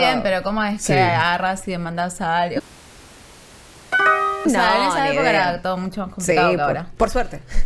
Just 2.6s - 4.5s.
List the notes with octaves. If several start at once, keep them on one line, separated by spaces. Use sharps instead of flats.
F#5
G4
D#5